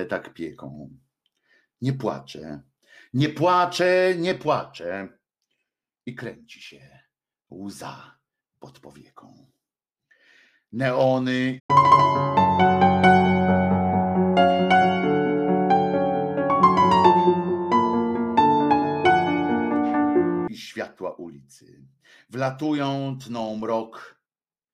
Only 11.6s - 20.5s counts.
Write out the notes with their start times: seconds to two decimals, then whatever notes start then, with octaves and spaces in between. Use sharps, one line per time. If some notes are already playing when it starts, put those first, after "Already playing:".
11.69 C#3 B5
11.77 C6
11.85 B5
11.92 C#3 C6
11.99 B5
12.15 C#3
12.37 F#2 A5
12.59 F#3 F#5
12.81 F#2 G5
13.03 F#3 F#5
13.25 F#2
13.48 F#2
13.71 F#2
13.93 F#2
14.15 F#3
14.37 C#4 F5
14.59 F#3
14.70 F#5
14.82 F#3
15.03 D3
15.26 D3
15.48 F#3
15.70 D3 G5
15.93 C#4
16.15 D3
16.37 C#4
16.50 C#6
16.60 F#3 C6
16.77 B5
16.82 F#3
16.91 A#5
17.04 F3 A5
17.27 F3
17.49 F3
17.71 A#3 B5
17.93 A#3
18.15 A#3
18.37 D3 A5
18.60 D4
18.71 G#5
18.82 D3
19.04 F3 F#5
19.27 D4
19.49 A#3
19.71 D4
19.94 D4
20.15 F3